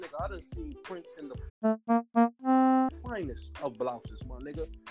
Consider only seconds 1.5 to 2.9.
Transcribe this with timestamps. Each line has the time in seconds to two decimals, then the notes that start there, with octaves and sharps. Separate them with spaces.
1.64 A3
1.89 A#3
2.16 A#3
2.42 C4